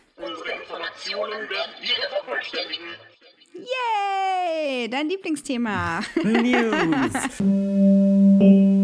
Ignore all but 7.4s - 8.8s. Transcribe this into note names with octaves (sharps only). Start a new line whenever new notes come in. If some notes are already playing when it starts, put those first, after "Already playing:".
Already playing: G3
G3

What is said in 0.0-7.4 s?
Unsere Informationen werden wir vervollständigen. Yay! Dein Lieblingsthema. News.